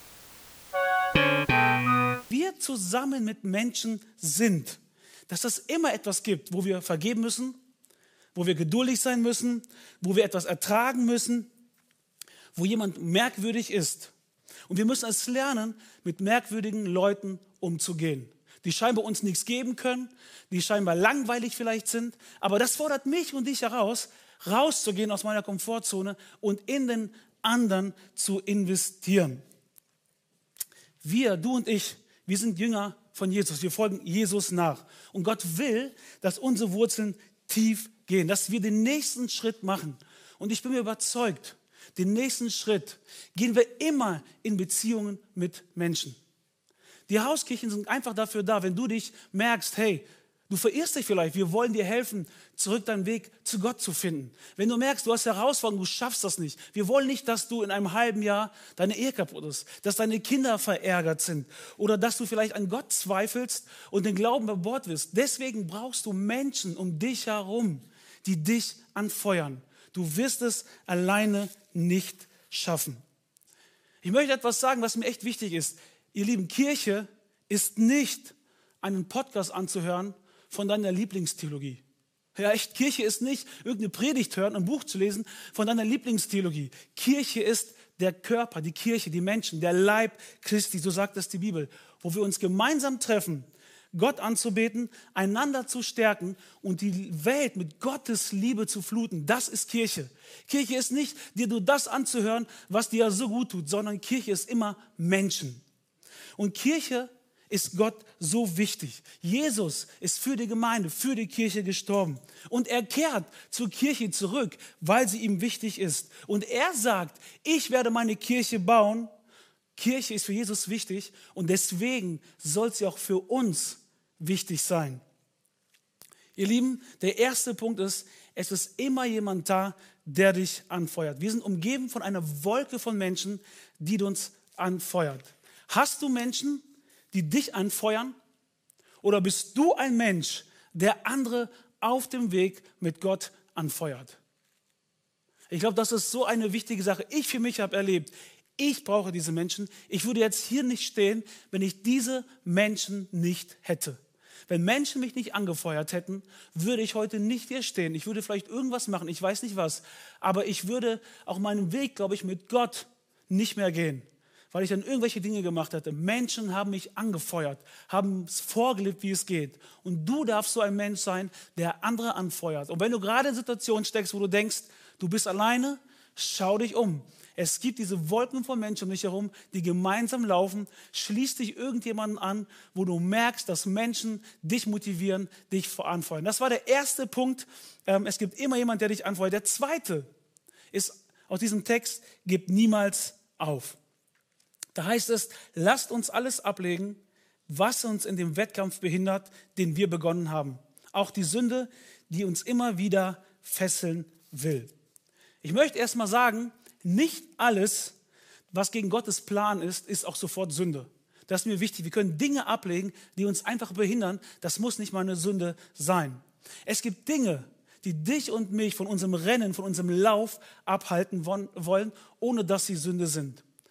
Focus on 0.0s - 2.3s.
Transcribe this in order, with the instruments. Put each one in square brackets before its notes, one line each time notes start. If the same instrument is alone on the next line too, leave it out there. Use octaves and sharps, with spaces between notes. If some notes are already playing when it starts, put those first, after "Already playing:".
[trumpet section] C#5 F#5
[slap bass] D3 [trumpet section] C#4 C5 C#5
[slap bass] B2 [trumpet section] G#3 A4 G5
[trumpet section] B3 D#6